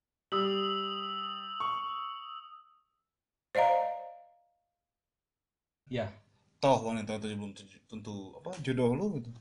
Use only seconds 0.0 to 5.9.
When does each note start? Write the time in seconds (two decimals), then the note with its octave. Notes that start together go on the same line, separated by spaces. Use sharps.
0.32 G3 D#6 E6 F#7
1.60 C#6
3.55 C5 D5 D#5 F5 A#5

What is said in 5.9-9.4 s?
Ya toh wanita itu belum tentu- apa jodoh lu gitu.